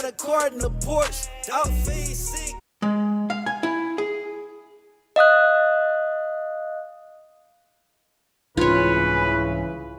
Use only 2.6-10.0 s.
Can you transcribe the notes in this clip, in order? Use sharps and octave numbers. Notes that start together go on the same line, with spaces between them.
G#3
F5
G#5
E4
G#4
D#5 F5 D#6 F#6
C2 G#2 C#3 E3 F4 B4 C#5